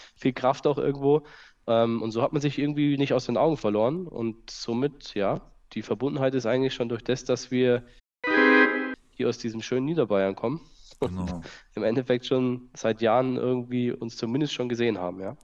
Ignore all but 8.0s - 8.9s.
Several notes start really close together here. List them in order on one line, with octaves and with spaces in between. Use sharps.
B4 D#4 G4 G#4 C4